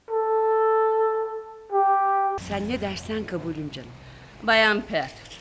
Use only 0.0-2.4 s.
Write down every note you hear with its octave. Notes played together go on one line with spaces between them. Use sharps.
A4
G4